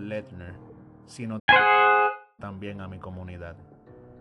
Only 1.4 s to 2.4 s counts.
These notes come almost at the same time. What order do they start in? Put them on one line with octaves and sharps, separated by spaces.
G#5 C5 F#5 G#4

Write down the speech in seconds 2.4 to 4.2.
también a mi comunidad.